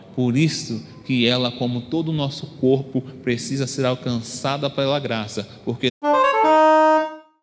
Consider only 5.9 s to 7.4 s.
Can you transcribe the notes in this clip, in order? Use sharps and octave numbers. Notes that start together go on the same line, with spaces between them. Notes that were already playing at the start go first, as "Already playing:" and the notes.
D4
C5
C#5
A4
D#4